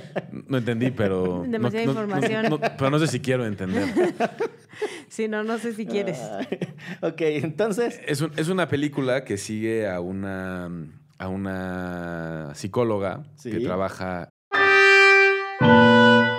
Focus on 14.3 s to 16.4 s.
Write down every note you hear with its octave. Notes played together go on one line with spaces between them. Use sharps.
G4 D#6 A6
A#2 B4 A5 G7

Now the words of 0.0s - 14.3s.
No entendí, pero... Demasiada no- no- información. no- pero no sé si quiero entender. Si no, no sé si quieres. ok, entonces. Es, un- es una película que sigue a una, a una psicóloga Sí. que trabaja